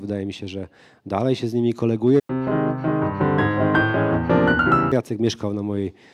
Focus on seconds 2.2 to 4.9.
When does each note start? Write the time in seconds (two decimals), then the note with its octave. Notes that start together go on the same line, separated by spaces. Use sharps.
2.29 C3
2.47 D#3 G#3
2.66 C3
2.84 D#3 G#3
3.02 G2
3.20 D3 G3 C4
3.38 G#2 G#6
3.57 D#3 G#3 C4
3.74 A2 G6
3.93 E3 G#3 C#4
4.11 E2
4.29 C3 F3 A#3 D4
4.47 E2 F#6
4.59 F6
4.66 C#3 E3 G3
4.72 E6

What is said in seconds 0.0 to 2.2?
Wydaje mi się, że dalej się z nimi koleguje.